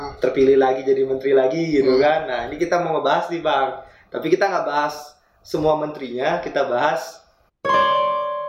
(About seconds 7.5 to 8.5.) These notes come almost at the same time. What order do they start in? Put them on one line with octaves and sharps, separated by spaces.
C#5 C6 D5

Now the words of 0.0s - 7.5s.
terpilih lagi jadi menteri lagi gitu Hmm. kan. Nah, ini kita mau ngebahas nih, Bang. Tapi kita nggak bahas semua menterinya, kita bahas